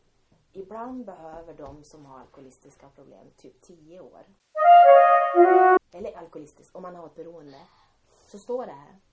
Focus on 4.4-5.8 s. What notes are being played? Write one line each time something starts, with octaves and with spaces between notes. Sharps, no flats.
D#5
F5
C#5
D#5
F4
F#4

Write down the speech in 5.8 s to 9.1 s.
Eller alkoholistisk, om man har ett beroende. Så står det här.